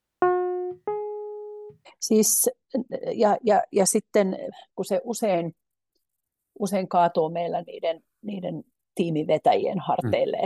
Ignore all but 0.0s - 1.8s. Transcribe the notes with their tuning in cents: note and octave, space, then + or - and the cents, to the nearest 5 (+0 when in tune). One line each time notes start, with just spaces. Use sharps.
F#4 -45
G#4 +15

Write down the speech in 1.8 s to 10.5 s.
siis ja, ja, ja sitten kun se usein, usein kaatuu meillä niiden, niiden tiimivetäjien harteille, mm.